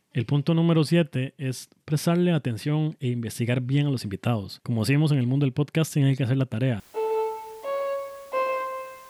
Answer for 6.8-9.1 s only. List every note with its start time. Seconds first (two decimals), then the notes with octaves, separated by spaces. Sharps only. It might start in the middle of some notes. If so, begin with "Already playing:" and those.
6.95 A4
7.64 C#5
8.32 C5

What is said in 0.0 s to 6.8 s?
El punto número 7 es prestarle atención e investigar bien a los invitados. Como decimos en el mundo del podcasting hay que hacer la tarea.